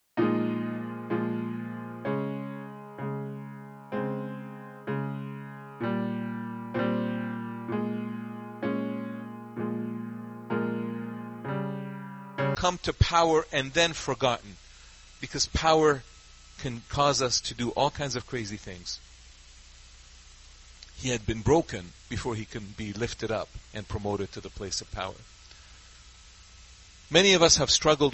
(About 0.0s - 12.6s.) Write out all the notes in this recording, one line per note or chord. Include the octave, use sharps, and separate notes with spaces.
A#2 F3 G#3 D#4
A#2 F3 G#3
C#3 G#3 C#4
C#3 G#3
C#3 G#3 C4
C#3 G#3
A#2 G3
A#2 G3 C4
A#2 G#3
A#2 G#3 C#4
A#2 F3 G#3
A#2 F3 G#3 A#4
C#3 G3
C#3 G3 C#5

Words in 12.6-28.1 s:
come to power and then forgotten because power can cause us to do all kinds of crazy things he had been broken before he can be lifted up and promoted to the place of power. Many of us have struggled